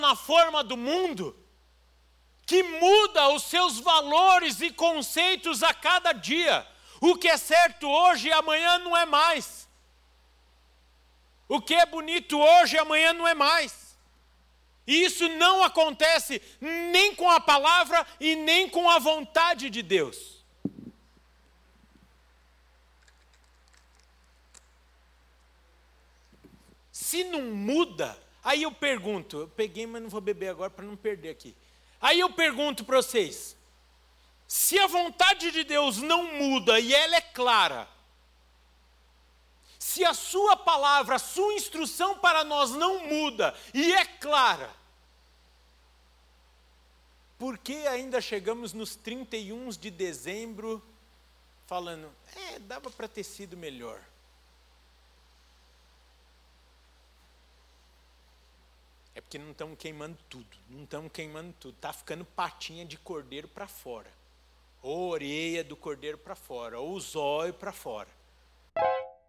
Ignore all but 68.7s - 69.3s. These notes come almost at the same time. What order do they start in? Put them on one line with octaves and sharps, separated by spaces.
E5 G#5 C5 F#5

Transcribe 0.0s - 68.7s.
na forma do mundo que muda os seus valores e conceitos a cada dia. O que é certo hoje e amanhã não é mais. O que é bonito hoje e amanhã não é mais. E isso não acontece nem com a palavra e nem com a vontade de Deus. Se não muda, aí eu pergunto, eu peguei, mas não vou beber agora para não perder aqui. Aí eu pergunto para vocês: se a vontade de Deus não muda e ela é clara, se a sua palavra, a sua instrução para nós não muda e é clara, por que ainda chegamos nos 31 de dezembro falando, é, dava para ter sido melhor? É porque não estamos queimando tudo, não estamos queimando tudo. Está ficando patinha de cordeiro para fora, ou orelha do cordeiro para fora, ou zóio para fora.